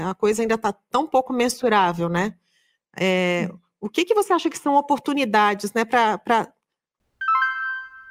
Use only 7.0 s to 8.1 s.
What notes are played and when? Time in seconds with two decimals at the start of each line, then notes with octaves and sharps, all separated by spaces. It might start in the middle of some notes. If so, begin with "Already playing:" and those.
7.21 G6
7.28 E6
7.35 C6
7.42 G6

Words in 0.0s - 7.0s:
A coisa ainda está tão pouco mensurável, né? É, o que, que você acha que são oportunidades né, para